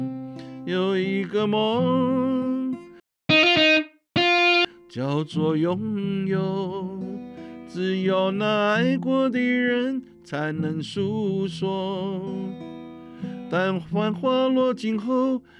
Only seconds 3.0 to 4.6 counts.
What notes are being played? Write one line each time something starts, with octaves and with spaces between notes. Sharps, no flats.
D#4
F4
D#4
F4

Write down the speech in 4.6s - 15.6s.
叫做拥有，只有那爱过的人才能诉说。但繁华落尽后，